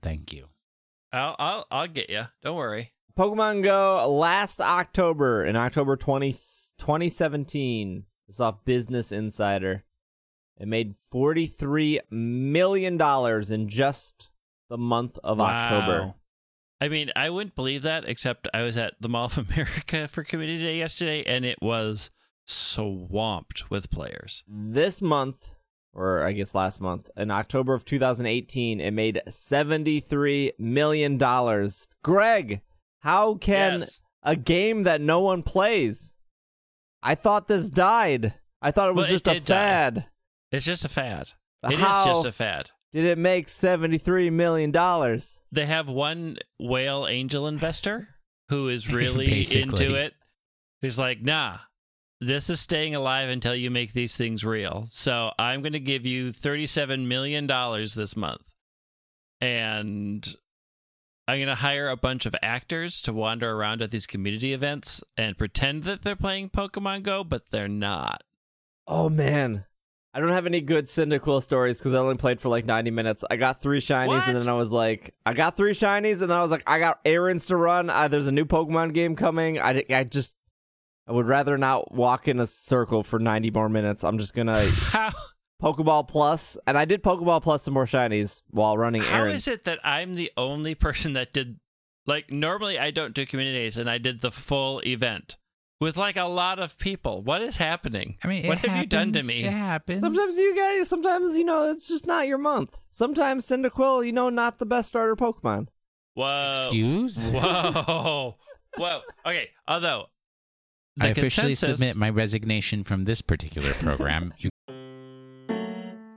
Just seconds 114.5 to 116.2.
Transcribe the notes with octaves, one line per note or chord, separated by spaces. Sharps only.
C3
F#3 A3 A#3